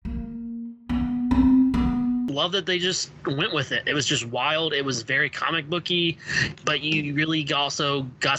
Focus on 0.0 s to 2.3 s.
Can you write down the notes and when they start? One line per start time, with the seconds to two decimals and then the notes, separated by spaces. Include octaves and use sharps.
0.05 A#3
0.89 B3
1.31 C4
1.74 B3